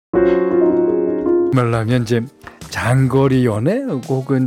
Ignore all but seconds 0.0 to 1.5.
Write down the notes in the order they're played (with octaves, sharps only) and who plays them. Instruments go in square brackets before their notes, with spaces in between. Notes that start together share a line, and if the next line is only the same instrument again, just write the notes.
[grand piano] F#3 C#4 F#4 C5 [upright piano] F4
[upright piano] F4
D#4
F4
G#4
D#4
F4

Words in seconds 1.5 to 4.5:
말로 하면 이제 장거리 연애 혹은